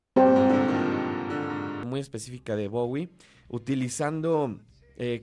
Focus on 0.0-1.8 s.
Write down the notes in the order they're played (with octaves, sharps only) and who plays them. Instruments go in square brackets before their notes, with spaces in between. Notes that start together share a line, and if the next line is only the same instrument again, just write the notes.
[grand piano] G2 [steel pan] C4 G4 C5 G5
[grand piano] A#2
G#2
D3
C3
D#3
F3
D#3
D3
G#2